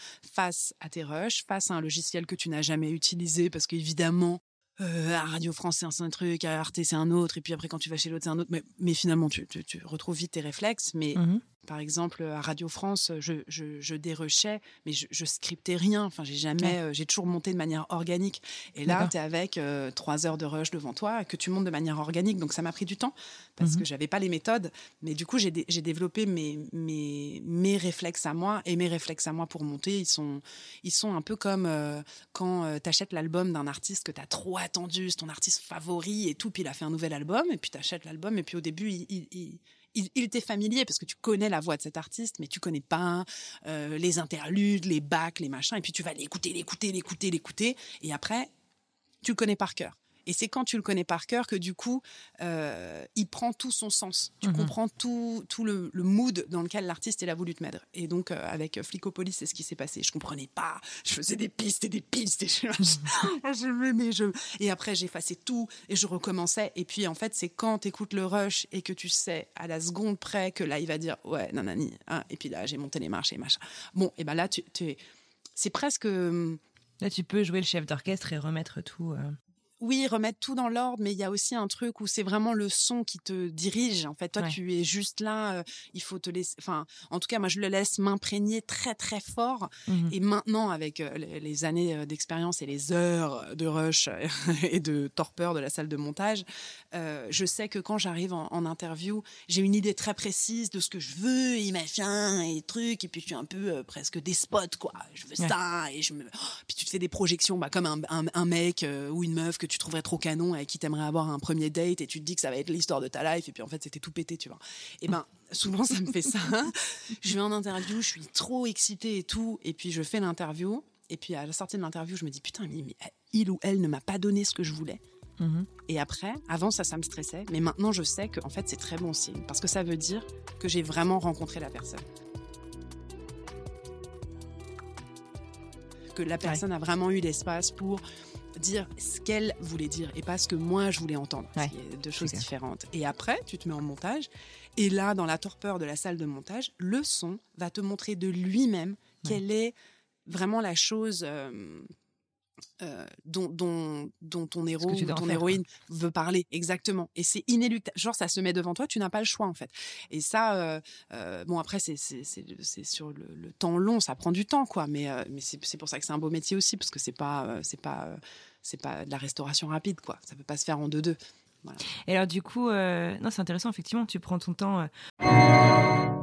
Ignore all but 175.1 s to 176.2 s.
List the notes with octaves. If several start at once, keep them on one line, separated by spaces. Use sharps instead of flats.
B1 A#2 D3 D#4 F#4 C7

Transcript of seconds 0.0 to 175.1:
face à tes rushs face à un logiciel que tu n'as jamais utilisé parce qu'évidemment euh, à Radio France c'est un, truc, à Arte c'est un autre, et puis après quand tu vas chez l'autre c'est un autre. Mais, mais finalement tu, tu, tu, retrouves vite tes réflexes. Mais mhm. Par exemple à Radio France, je, je, je dérushais, mais je, je scriptais rien. Enfin j'ai jamais, euh, j'ai toujours monté de manière organique. Et là t'es avec euh, trois heures de rush devant toi que tu montes de manière organique. Donc ça m'a pris du temps parce mhm. que j'avais pas les méthodes. Mais du coup j'ai développé mes mes mes réflexes à moi et mes réflexes à moi pour monter. Ils sont ils sont un peu comme euh, quand t'achètes l'album d'un artiste que t'as trop attendu, c'est ton artiste favori et tout, puis il a fait un nouvel album, et puis t'achètes l'album, et puis au début, il, il, il, il t'est familier parce que tu connais la voix de cet artiste, mais tu connais pas euh, les interludes, les bacs, les machins, et puis tu vas l'écouter, l'écouter, l'écouter, l'écouter, et après, tu le connais par cœur. Et c'est quand tu le connais par cœur que du coup, euh, il prend tout son sens. Tu mhm. comprends tout, tout le, le, mood dans lequel l'artiste il a voulu te mettre. Et donc euh, avec Flicopolis, c'est ce qui s'est passé. Je comprenais pas. Je faisais des pistes et des pistes et je, je, je, et après j'effaçais tout et je recommençais. Et puis en fait, c'est quand t'écoutes le rush et que tu sais à la seconde près que là il va dire ouais nanani. Hein, et puis là j'ai monté les marches et machin. Bon et ben là tu, tu c'est presque Là, tu peux jouer le chef d'orchestre et remettre tout. Euh oui, remettre tout dans l'ordre, mais il y a aussi un truc où c'est vraiment le son qui te dirige. En fait, toi, tu es juste là. Euh, il faut te laisser. Enfin, en tout cas, moi, je le laisse m'imprégner très très fort. Mhm. Et maintenant, avec euh, les années euh, d'expérience et les heures de rush et de torpeur de la salle de montage, euh, je sais que quand j'arrive en, en, interview, j'ai une idée très précise de ce que je veux et machin et trucs. Et puis je suis un peu presque despote, quoi. Je veux ça et je me. puis tu te fais des projections, bah, comme un, un, un mec ou une meuf que tu trouverais trop canon avec qui t'aimerais avoir un premier date et tu te dis que ça va être l'histoire de ta life et puis en fait c'était tout pété, tu vois. Et ben souvent ça me fait ça. je vais en interview, je suis trop excitée et tout et puis je fais l'interview et puis à la sortie de l'interview, je me dis putain mais, il ou elle ne m'a pas donné ce que je voulais. Mm-hmm. Et après, avant ça, ça me stressait, mais maintenant je sais que en fait c'est très bon signe parce que ça veut dire que j'ai vraiment rencontré la personne. Que la personne a vraiment eu l'espace pour dire ce qu'elle voulait dire et pas ce que moi je voulais entendre. Ouais, c'est deux choses différentes. Et après, tu te mets en montage. Et là, dans la torpeur de la salle de montage, le son va te montrer de lui-même quelle est vraiment la chose. Euh, euh, dont, dont, dont ton héros ou ton héroïne veut parler. Exactement. Et c'est inéluctable. Genre ça se met devant toi tu n'as pas le choix en fait. Et ça euh, euh, bon après c'est c'est c'est sur le, le, temps long ça prend du temps quoi. Mais mais c'est pour ça que c'est un beau métier aussi parce que c'est pas c'est pas c'est pas de la restauration rapide quoi ça peut pas se faire en deux deux voilà. Et alors du coup, euh, non, c'est intéressant effectivement. Tu prends ton temps.